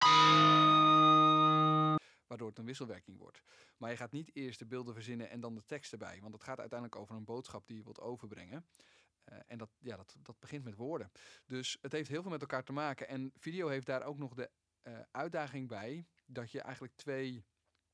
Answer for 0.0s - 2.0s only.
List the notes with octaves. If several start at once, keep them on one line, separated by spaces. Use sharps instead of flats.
D#3 B5 D#6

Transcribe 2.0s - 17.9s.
Waardoor het een wisselwerking wordt. Maar je gaat niet eerst de beelden verzinnen en dan de tekst erbij. Want het gaat uiteindelijk over een boodschap die je wilt overbrengen. Eh, en dat, ja, dat, dat begint met woorden. Dus het heeft heel veel met elkaar te maken. En video heeft daar ook nog de eh, uitdaging bij dat je eigenlijk twee